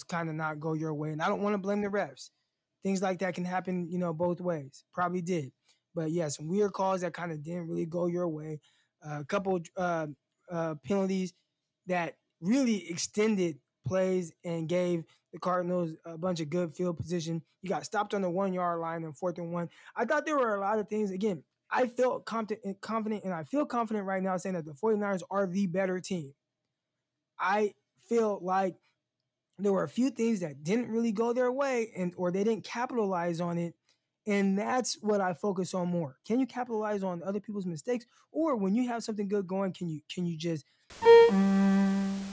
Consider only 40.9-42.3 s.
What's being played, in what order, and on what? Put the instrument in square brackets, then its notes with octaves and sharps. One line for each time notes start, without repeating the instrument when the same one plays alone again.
[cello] A#4
G3